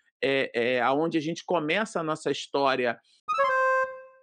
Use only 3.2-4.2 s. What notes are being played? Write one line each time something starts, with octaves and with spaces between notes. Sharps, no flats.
D#6
E6
C#5
C6
C5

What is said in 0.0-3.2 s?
é, é aonde a gente começa a nossa história